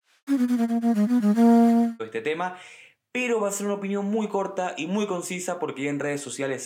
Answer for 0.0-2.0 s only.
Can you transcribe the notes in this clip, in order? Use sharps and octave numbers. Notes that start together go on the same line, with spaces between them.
C#4
B3
B3
A#3
A#3
A#3
G#3
B3
G#3
A#3